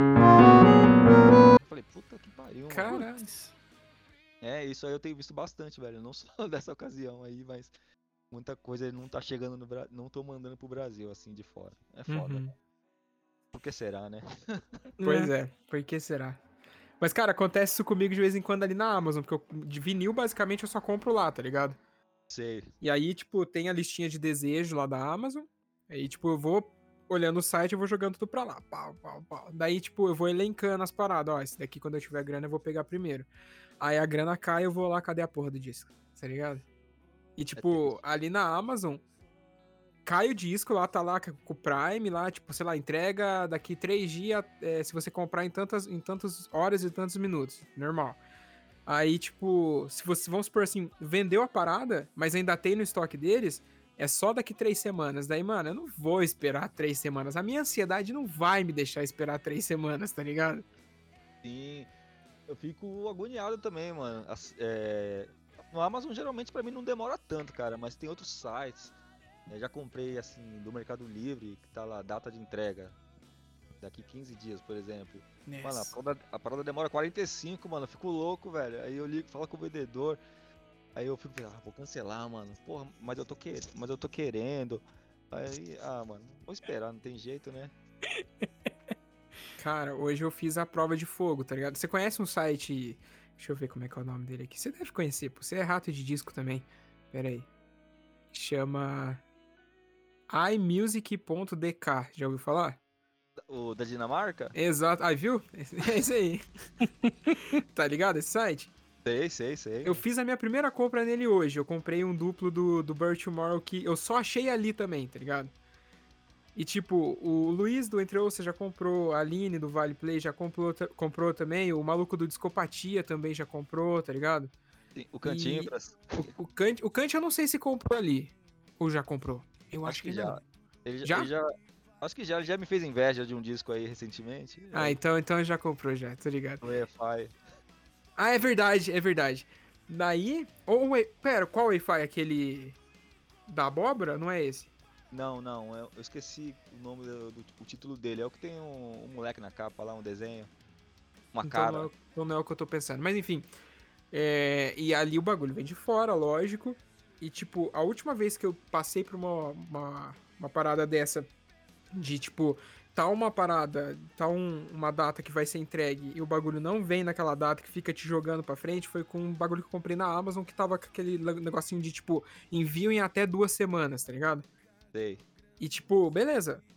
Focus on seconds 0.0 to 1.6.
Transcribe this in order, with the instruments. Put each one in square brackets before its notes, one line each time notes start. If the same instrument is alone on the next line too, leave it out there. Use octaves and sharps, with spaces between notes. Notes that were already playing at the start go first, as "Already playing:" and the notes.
Already playing: [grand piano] C#3
[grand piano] A#2 [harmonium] F4
[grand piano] B3 [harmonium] F#4
[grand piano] F#3 [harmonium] G#4
[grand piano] B3
[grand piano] A#2 [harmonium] A#4
[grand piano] B3 [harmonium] B4